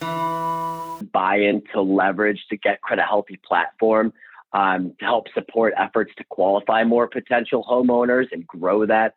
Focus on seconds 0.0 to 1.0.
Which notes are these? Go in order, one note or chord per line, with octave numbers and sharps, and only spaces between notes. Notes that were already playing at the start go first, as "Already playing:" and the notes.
E3 B5